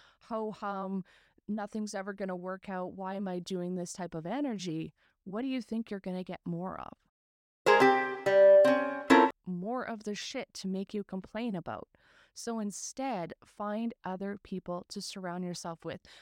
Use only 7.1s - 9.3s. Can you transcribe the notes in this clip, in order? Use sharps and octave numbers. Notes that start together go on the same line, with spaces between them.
G#3 G#4 A#4 C5
C4 G4
G3
C4 C#4
C4 C#4 E4 F4 A4 A#4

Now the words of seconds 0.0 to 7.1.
ho hum, nothing's ever going to work out, why am I doing this type of energy? What do you think you're going to get more of?